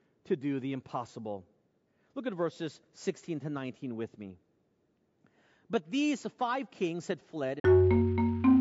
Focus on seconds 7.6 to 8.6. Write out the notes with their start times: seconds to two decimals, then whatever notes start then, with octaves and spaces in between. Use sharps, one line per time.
7.64 F#2 F#4
7.91 A#3
8.18 A#3
8.44 A#3 C4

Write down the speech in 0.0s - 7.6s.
to do the impossible. Look at verses 16 to 19 with me. But these five kings had fled